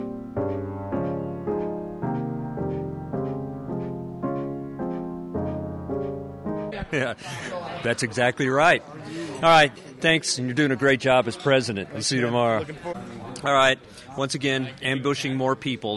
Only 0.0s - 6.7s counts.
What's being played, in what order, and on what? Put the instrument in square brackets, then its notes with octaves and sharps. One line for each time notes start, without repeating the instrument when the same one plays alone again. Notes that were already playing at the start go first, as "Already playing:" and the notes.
Already playing: [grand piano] A#2 G3 C4
G2 G3 C#4 G#4
C#3 F3 G#3 C#4
F3 G#3 D#4 G#4
C3 D#3 A#3
F2 C3 D#3 G3
C#3 G#3 C4 G4
C3 F3 G#3
C#3 G#3 C#4 F4
F3 G#3 C4
F2 C#3 G#3 D#4 G#4
C#3 G3 C#4 G#4
D#3 G#3 D#4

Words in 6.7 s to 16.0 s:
Yeah, that's exactly right. All right, thanks, and you're doing a great job as president. We'll see you tomorrow. All right, once again, ambushing more people.